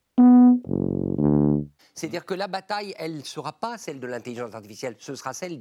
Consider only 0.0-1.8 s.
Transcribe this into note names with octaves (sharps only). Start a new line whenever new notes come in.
B3
F#1
D2